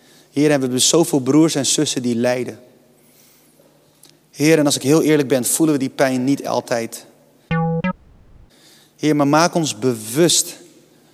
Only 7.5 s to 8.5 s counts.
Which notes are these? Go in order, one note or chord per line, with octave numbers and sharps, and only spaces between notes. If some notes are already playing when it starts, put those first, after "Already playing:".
E3
F#3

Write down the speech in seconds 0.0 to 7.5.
Heer, en we hebben zoveel broers en zussen die lijden. Heer, en als ik heel eerlijk ben, voelen we die pijn niet altijd.